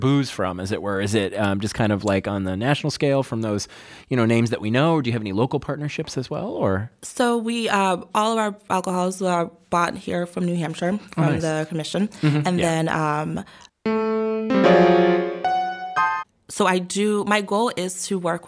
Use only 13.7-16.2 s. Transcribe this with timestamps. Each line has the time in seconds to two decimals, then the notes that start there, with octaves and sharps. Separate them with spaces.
13.86 A3
14.50 G3 C4
14.64 F3 F#3 F4 G#4 C#5 D5
15.44 F#5
15.96 A5 C6 D#6 G6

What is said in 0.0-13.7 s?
booze from, as it were? Is it um, just kind of like on the national scale from those, you know, names that we know, or do you have any local partnerships as well, or? So we uh, all of our alcohols are bought here from New Hampshire from nice. the commission, and then. Um,